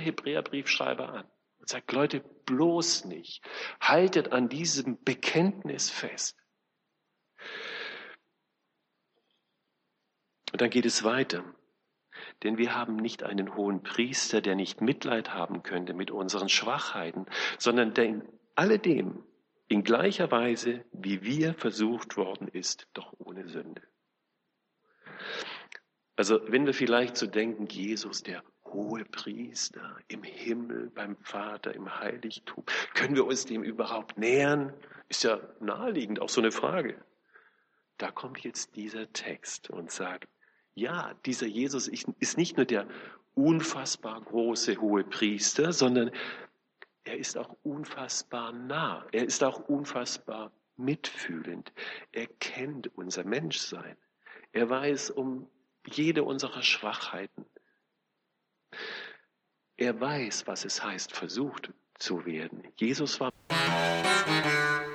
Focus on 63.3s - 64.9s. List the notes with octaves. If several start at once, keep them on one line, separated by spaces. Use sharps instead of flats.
C#3 E3
E2
G3 C4 F#4
D#3 G#3
D3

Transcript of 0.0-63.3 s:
Hebräerbriefschreiber an und sagt, Leute, bloß nicht. Haltet an diesem Bekenntnis fest. Und dann geht es weiter. Denn wir haben nicht einen hohen Priester, der nicht Mitleid haben könnte mit unseren Schwachheiten, sondern der in alledem in gleicher Weise, wie wir versucht worden ist, doch ohne Sünde. Also wenn wir vielleicht so denken, Jesus, der hohe Priester im Himmel, beim Vater, im Heiligtum, können wir uns dem überhaupt nähern? Ist ja naheliegend, auch so eine Frage. Da kommt jetzt dieser Text und sagt, ja, dieser Jesus ist nicht nur der unfassbar große hohe Priester, sondern er ist auch unfassbar nah. Er ist auch unfassbar mitfühlend. Er kennt unser Menschsein. Er weiß um jede unserer Schwachheiten. Er weiß, was es heißt, versucht zu werden. Jesus war